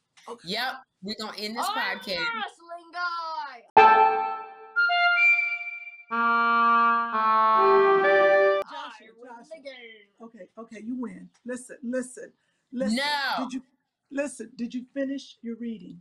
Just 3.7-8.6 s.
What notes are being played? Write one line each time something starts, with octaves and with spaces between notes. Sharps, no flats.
A4 G5 A5
F6
F5
D7
D7
A#3
A3
G4
D5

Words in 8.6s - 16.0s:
Joshua, I win Joshua. the game. okay, okay, you win. Listen, listen, listen. No. Did you listen? Did you finish your reading?